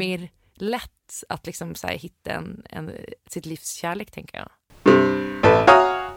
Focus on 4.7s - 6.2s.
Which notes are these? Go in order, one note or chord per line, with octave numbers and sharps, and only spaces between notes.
G2 C3
A1 A4 B4
F#4 C#5 F5 G#5 A#5 D#6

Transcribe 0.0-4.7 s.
mer lätt att liksom, så här, hitta en, en, sitt livs kärlek tänker jag.